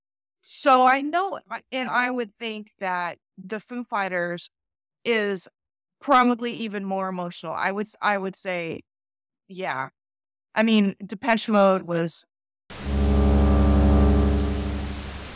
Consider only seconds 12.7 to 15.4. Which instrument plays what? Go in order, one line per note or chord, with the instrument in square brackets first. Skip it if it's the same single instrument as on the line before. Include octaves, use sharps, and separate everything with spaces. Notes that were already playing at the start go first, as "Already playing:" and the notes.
[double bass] C#2 G2